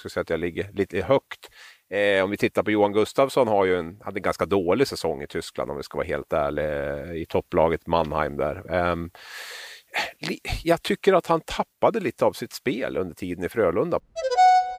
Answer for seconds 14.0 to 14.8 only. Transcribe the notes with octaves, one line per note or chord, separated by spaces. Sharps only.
E5
C5
B4
F#5